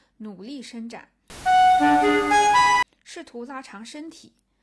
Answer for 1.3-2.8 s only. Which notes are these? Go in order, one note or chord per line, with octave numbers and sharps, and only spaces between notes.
F#5
D4
G#4
G#5
B5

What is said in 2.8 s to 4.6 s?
试图拉长身体，